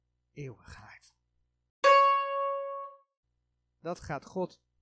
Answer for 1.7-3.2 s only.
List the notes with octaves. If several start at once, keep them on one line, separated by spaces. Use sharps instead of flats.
C#5